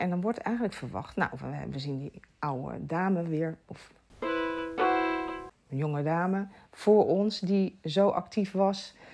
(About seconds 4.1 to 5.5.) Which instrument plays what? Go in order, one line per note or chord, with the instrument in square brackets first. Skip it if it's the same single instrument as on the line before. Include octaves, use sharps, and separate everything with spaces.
[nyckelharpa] E4 B4 [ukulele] C5
[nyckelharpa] E4 C5 [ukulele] F#4 B4 F#5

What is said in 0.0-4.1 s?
En dan wordt eigenlijk verwacht, nou, we zien die oude dame weer, of